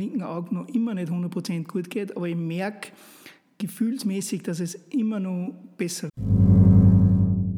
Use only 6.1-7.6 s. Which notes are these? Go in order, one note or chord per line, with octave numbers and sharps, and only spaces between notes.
G#1 F#2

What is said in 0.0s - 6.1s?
linken Auge noch immer nicht 100% gut geht, aber ich merke gefühlsmäßig, dass es immer noch besser